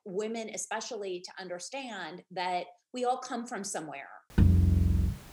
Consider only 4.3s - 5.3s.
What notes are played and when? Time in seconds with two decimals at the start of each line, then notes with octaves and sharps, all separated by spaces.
4.38 F1 C2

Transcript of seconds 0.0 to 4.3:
women especially to understand that we all come from somewhere